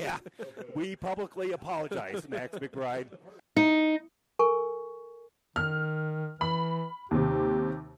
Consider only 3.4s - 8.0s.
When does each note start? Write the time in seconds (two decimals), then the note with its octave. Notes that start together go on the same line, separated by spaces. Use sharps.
3.56 D#4
4.39 A4 A#4 G#5 C#6
5.56 D#3 F6
6.41 E3 B5
7.11 D#2 C3 G4